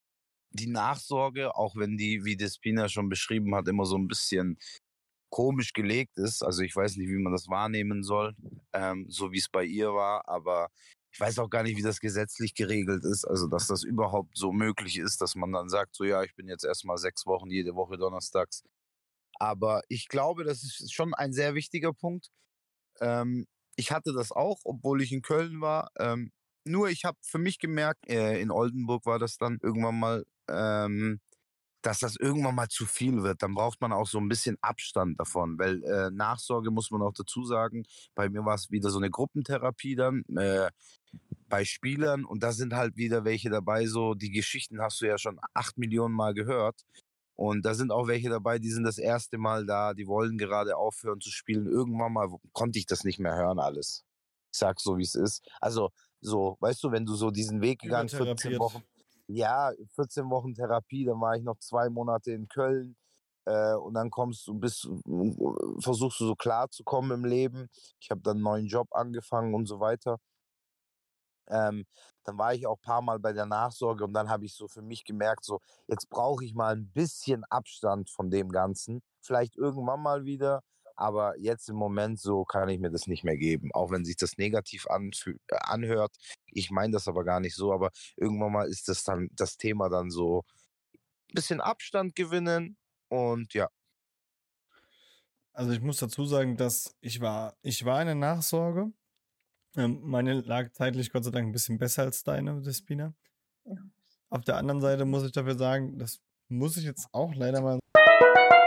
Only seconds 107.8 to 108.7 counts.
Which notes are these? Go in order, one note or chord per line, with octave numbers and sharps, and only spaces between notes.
D#5
E5
B4
F#5
F5